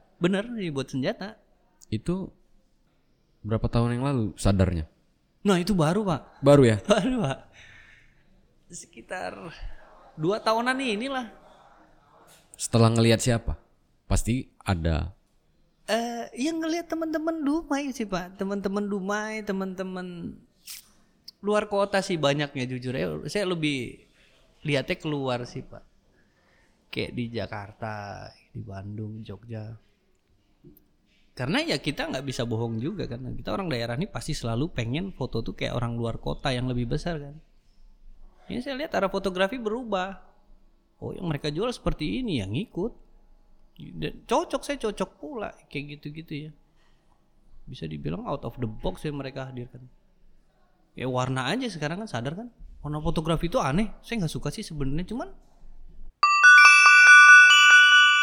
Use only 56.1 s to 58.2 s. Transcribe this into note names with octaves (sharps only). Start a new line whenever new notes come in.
D6
F#6
D7
D6 E7
D6
F#6
F#6
D6 F#7
F#6
F#6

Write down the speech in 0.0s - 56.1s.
Bener ya buat senjata. Itu berapa tahun yang lalu sadarnya? Nah itu baru pak. Baru ya? Baru pak. Sekitar dua tahunan inilah setelah ngelihat siapa? Pasti ada eh yang ngelihat teman-teman Dumai sih pak. Teman-teman Dumai teman-teman luar kota sih banyaknya jujur ya. Saya lebih lihatnya keluar sih pak. Kayak di Jakarta di Bandung Jogja. Karena ya kita nggak bisa bohong juga kan. Kita orang daerah ini pasti selalu pengen foto tuh kayak orang luar kota yang lebih besar kan. Ini saya lihat arah fotografi berubah. Oh yang mereka jual seperti ini yang ikut dan cocok saya cocok pula kayak gitu-gitu ya. Bisa dibilang out of the box yang mereka hadirkan. Kayak warna aja sekarang kan sadar kan? Warna fotografi itu aneh saya nggak suka sih sebenarnya cuman